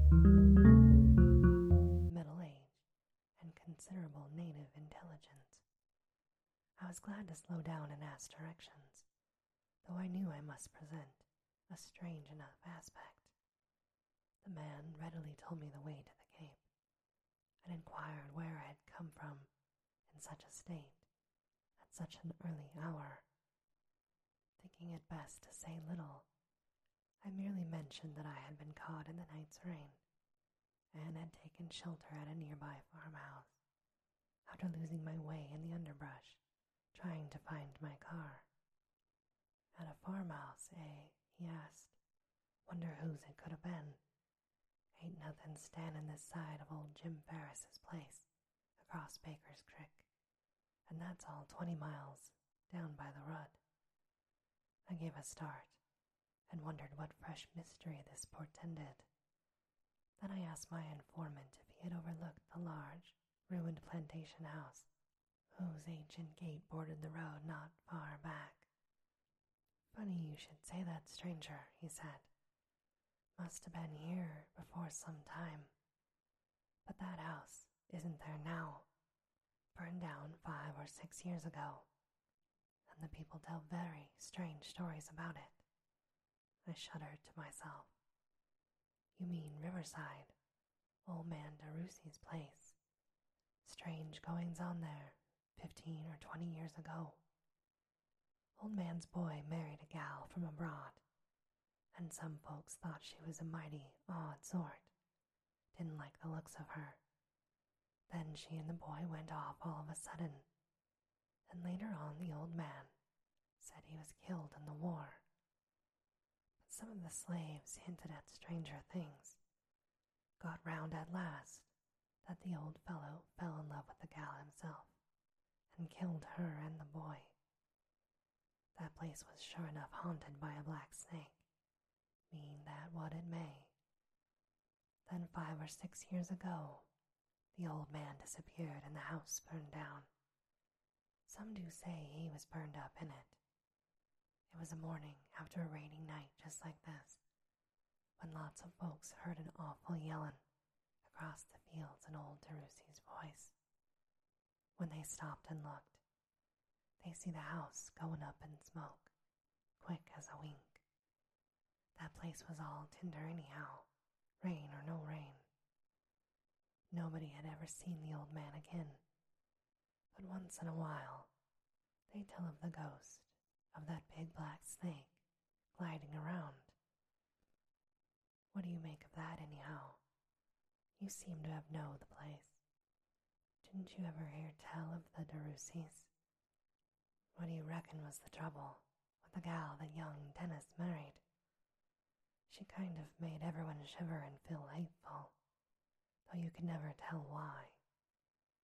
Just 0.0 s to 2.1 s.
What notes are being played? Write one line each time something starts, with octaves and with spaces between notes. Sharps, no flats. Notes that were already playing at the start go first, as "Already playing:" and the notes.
Already playing: D2
E3
G3
D2
G3
C3 A3
C2
F3
F3
E2